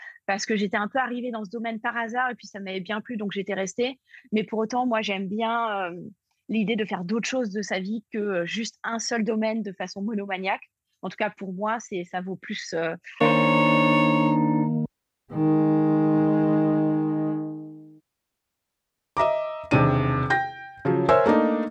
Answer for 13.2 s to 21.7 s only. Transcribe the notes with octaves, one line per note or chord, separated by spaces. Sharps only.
D#3 A#3 D4 D#4 C5 C#5
D#3 G#3
D#5 E5 A#5 D6
E1 C3 D#3 D4 D#7
G5 G6 A#6
C#3 F3 F#3
A#4 C5 C#5 E5 G#5 E6
A3 A#3 D4 D#4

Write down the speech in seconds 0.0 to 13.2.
parce que j'étais un peu arrivée dans ce domaine par hasard et puis ça m'avait bien plu donc j'étais restée. Mais pour autant, moi, j'aime bien euh, l'idée de faire d'autres choses de sa vie que euh, juste un seul domaine de façon monomaniaque. En tout cas, pour moi, c'est ça vaut plus, euh,